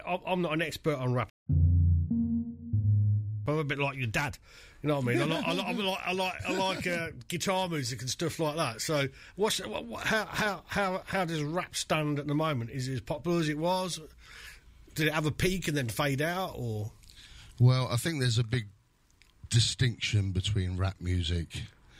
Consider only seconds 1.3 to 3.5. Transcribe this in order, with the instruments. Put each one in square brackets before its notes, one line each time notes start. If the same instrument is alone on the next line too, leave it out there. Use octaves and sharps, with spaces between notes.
[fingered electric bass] F2 D3 C4
A#3
G#2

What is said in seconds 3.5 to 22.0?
I'm a bit like your dad. You know what I mean? I like, I like, I like, I like, I like uh, guitar music and stuff like that. So, what's what, how how how how does rap stand at the moment? Is it as popular as it was? Did it have a peak and then fade out, or Well, I think there's a big distinction between rap music